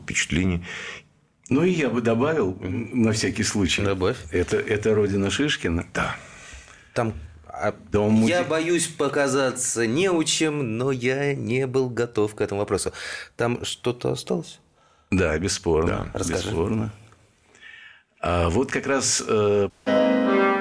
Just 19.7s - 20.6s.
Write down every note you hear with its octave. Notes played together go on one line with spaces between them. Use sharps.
G#2 G#3 A#3 C4 B4 D#5
G3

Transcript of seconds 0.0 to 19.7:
впечатление. Ну, и я бы добавил, на всякий случай. Добавь. Это, это родина Шишкина. Да. Там а Дом я боюсь показаться неучем, но я не был готов к этому вопросу. Там что-то осталось? Да, бесспорно. Да, Расскажи. Бесспорно. А вот как раз э,